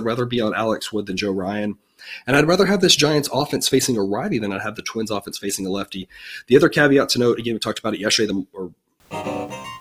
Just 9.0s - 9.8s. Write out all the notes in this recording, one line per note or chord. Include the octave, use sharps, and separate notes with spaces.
G2 D#3 F#3 D#4 G#4 F5
D2 G2 B2 F#3 C4
C2 A#4 C5
A#5 C6 C#6